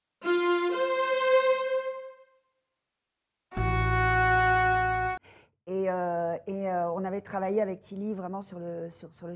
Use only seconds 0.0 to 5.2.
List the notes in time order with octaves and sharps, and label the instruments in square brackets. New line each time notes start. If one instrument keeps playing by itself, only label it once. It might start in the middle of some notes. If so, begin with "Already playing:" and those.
[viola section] F4
C5
[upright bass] A1 [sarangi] F#4